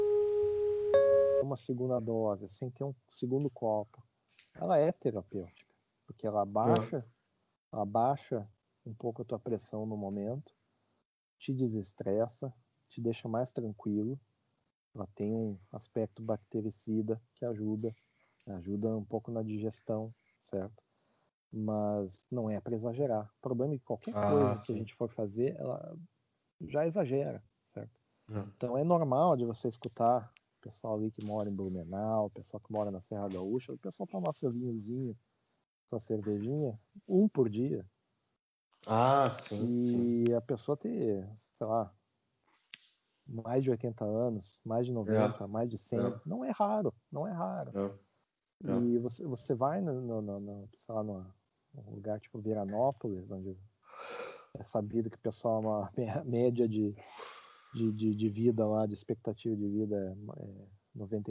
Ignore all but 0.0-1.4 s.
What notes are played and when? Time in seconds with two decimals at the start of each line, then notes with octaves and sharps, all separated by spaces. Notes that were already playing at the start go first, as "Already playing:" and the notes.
Already playing: G#4
0.94 C#5